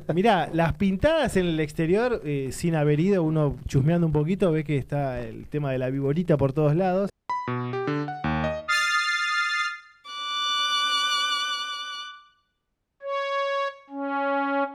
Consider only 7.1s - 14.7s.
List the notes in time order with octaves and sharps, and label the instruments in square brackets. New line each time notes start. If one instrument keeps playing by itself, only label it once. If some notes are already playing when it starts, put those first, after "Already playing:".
[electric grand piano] B5
B2
G4
D3
F#5
D#2
D#5
[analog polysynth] D#6 F6 A6 C7
[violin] D6 F#6
[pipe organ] C#5
C#4